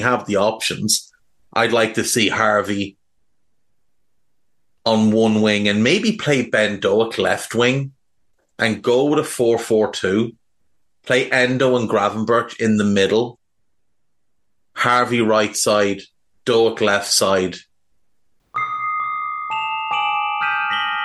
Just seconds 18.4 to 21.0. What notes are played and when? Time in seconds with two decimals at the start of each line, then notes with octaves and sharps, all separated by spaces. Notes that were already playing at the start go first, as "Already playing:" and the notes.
18.54 D6 D#6 C7
19.00 D6 D#6
19.50 A5 E7 F7
19.91 G#5 D6 D#6 D7 E7 F#7
20.41 D#6 F6 G6 B6 D#7 E7
20.70 A#6 B6 F#7 G7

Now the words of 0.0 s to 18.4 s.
have the options. I'd like to see Harvey on one wing and maybe play Ben Doak left wing and go with a 4 4 2. Play Endo and Gravenberch in the middle. Harvey right side, Doak left side,